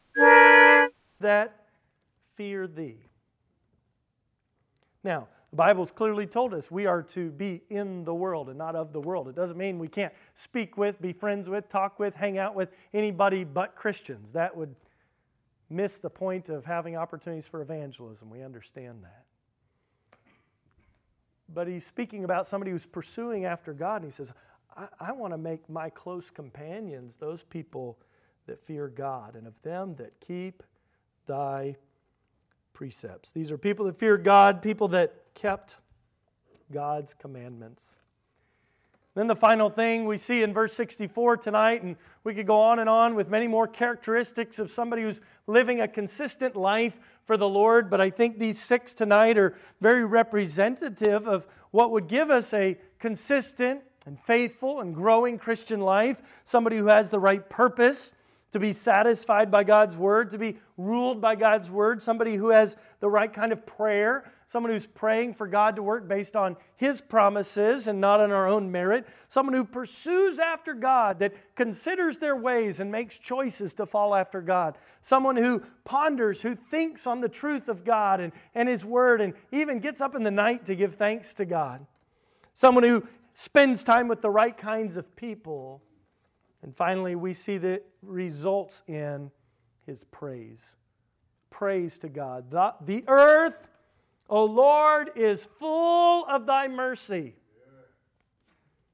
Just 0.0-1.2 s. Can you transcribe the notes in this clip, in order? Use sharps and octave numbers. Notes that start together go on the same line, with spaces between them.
D4 A#4 B4 G#6